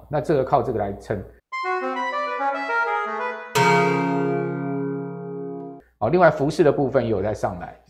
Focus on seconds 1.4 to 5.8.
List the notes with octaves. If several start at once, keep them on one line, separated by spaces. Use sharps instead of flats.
C6
F#4
C4
B5
D5
B4
C#4
E5
A#4
G#4
A3
B4
C#3 F3 A#4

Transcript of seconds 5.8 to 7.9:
好，另外服饰的部分也有在上来。